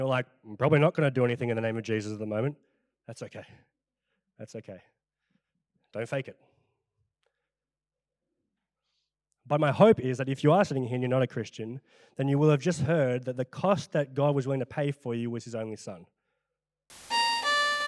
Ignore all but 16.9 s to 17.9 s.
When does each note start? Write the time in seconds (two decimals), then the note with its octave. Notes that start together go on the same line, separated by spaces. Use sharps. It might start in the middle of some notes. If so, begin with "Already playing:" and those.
17.11 A#5
17.44 D5